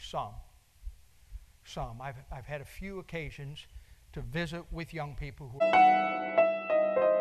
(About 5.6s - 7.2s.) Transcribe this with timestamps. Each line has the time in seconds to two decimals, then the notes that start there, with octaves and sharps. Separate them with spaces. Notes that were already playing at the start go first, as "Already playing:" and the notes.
Already playing: E5
5.73 F#5
6.38 E5
6.70 D#5
6.96 C5
7.02 D#5